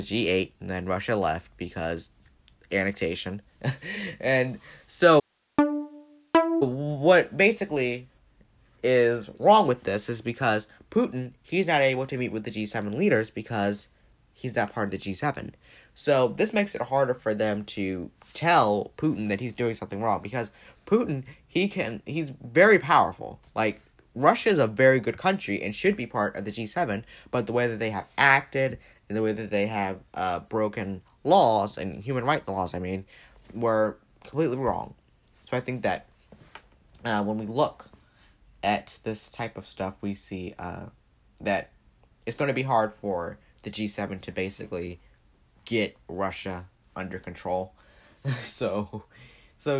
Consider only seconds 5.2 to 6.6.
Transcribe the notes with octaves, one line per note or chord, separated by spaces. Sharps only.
D4
E4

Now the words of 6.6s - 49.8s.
what basically is wrong with this is because Putin, he's not able to meet with the G7 leaders because he's not part of the G7. So this makes it harder for them to tell Putin that he's doing something wrong because Putin, he can he's very powerful. Like Russia is a very good country and should be part of the G7, but the way that they have acted and the way that they have uh, broken laws and human rights laws, I mean, were completely wrong. So I think that uh, when we look at this type of stuff, we see uh, that it's going to be hard for the G7 to basically get Russia under control. so, so